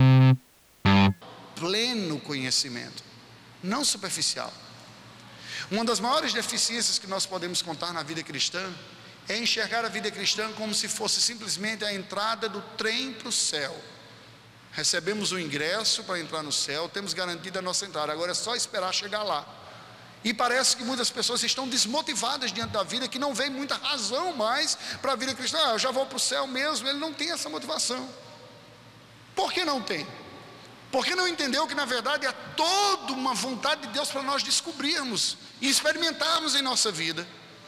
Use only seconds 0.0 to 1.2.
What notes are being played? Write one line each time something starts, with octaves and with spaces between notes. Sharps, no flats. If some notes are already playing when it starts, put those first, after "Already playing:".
Already playing: C3
G2